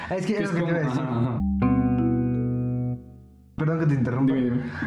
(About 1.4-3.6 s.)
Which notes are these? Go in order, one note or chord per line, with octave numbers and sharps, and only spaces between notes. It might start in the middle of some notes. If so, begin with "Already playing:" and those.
Already playing: D2 G3
B2 B3 C4
E4
A4